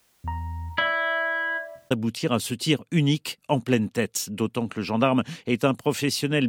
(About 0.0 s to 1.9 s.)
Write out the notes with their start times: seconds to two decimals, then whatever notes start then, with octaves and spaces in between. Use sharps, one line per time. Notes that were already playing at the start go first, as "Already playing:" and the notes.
0.24 E2 A#5
0.78 E4 D5 E5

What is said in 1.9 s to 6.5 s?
aboutir à ce tir unique en pleine tête, d'autant que le gendarme est un professionnel